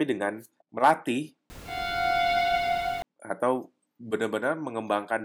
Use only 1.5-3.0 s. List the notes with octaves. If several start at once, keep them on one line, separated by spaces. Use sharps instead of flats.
F5 F#5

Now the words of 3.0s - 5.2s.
atau benar-benar mengembangkan